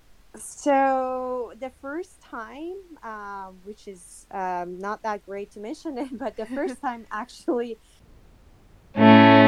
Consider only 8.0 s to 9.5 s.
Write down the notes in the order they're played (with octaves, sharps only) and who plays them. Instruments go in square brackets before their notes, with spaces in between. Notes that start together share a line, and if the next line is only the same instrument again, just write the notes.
[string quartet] A2 A3 C#4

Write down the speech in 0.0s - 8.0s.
So the first time, um, which is um, not that great to mention it, but the first time actually,